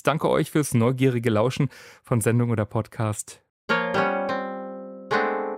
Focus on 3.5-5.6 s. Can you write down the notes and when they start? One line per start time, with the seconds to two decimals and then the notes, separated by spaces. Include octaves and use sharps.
3.69 F3 A#3 F4 C#5
3.94 G3 B3 C#4
4.29 C4
5.11 G#3 A3 B3 C4 D4